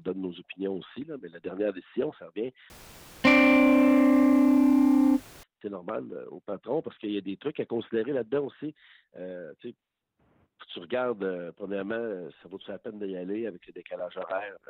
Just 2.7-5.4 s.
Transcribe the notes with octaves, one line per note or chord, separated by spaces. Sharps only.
C4 D4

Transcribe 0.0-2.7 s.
donne nos opinions aussi, mais la dernière décision, ça revient,